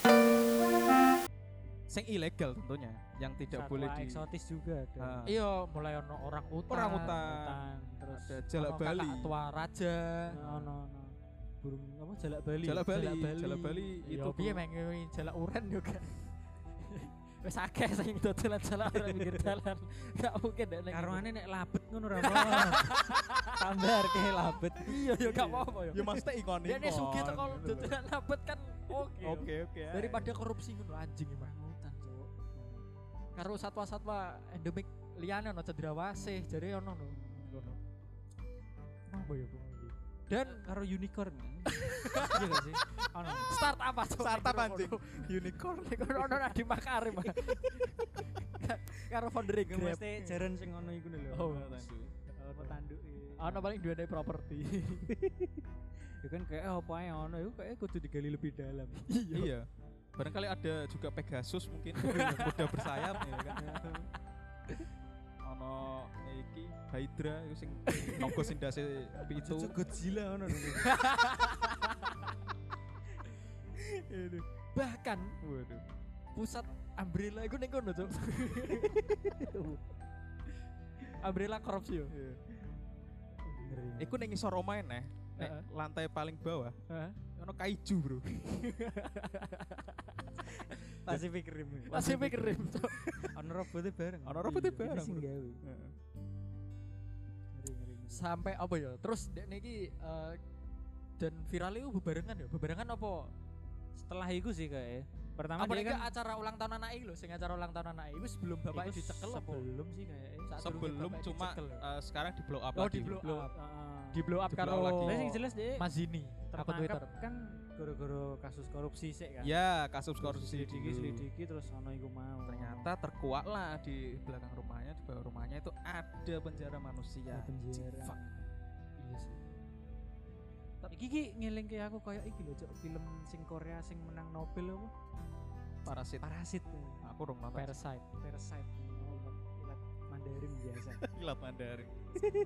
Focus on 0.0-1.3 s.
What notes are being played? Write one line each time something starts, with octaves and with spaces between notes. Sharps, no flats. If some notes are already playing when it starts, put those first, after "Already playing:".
A#3 B3 D5
F4
C4